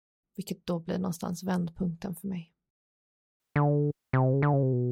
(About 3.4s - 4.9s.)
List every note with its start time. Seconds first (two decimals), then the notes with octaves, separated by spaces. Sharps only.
3.56 D3
4.13 C3
4.33 C#3
4.42 D3
4.53 C#3
4.63 C3
4.73 B2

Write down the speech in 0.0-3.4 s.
Vilket då blir någonstans vändpunkten för mig.